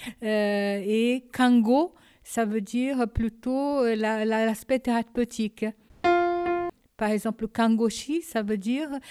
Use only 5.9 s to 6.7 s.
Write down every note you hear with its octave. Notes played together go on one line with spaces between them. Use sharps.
F4
F4